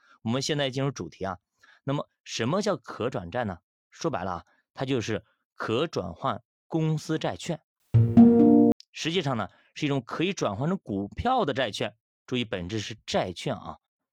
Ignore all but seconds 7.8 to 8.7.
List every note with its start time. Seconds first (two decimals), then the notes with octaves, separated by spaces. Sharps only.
7.94 A#2
8.17 A#3
8.39 D4